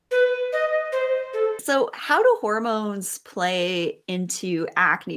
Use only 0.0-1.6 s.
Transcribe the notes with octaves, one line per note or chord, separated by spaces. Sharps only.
B4
D#5
C5
A4